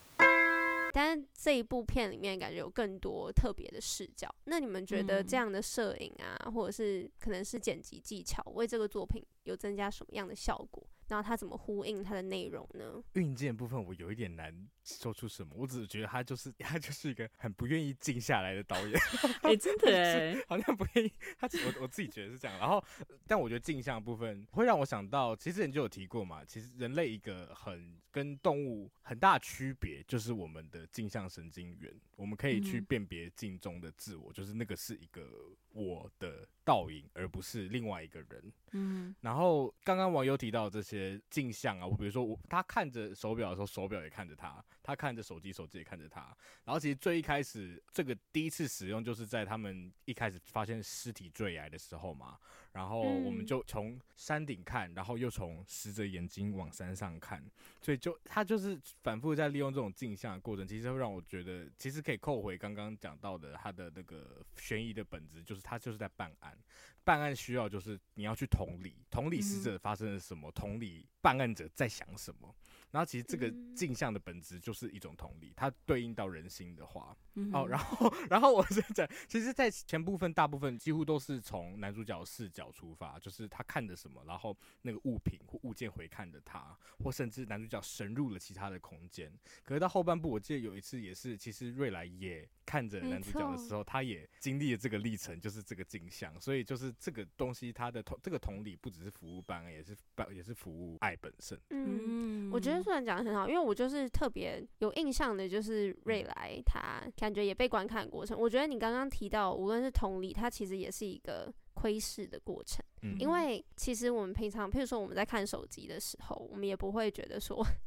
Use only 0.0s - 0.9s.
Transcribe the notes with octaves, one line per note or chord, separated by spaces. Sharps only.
E4 C5